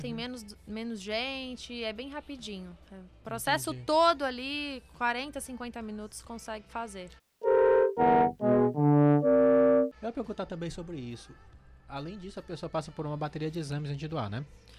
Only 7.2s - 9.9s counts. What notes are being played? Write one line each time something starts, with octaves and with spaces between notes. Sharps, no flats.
G4 A4 A#4 C5
G1 E2 A#4 F#5
B2 G#3
D3
C4 A#4 D5